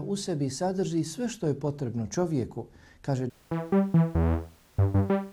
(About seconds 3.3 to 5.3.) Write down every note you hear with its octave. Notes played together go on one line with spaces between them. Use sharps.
E3
G3
E3
E2
G2
G2
G3